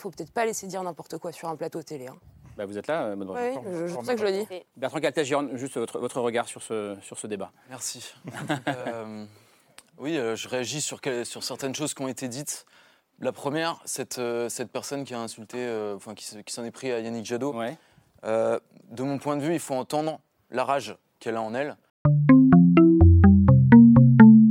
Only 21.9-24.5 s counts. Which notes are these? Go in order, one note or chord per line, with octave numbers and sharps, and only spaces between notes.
D3
C4
F3
E4
F2
G3
C3
A#3
C3
A3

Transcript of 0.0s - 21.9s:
Faut peut-être pas laisser dire n'importe quoi sur un plateau télé. hein. Bah, Vous êtes là, euh, Maud Oui, Brandon. je- c'est pour ça que je le dis. Bertrand Caltès, Giron, juste votre, votre regard sur ce, sur ce débat. Merci. Euh, oui, euh, je réagis sur, quel- sur certaines choses qui ont été dites. La première, cette, euh, cette personne qui a insulté, euh, enfin qui, se- qui s'en est pris à Yannick Jadot. De mon point de vue, il faut entendre la rage qu'elle a en elle.